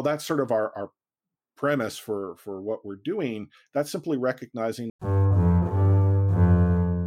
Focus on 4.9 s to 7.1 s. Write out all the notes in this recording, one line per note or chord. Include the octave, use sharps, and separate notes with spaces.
G2
F2
G2
F2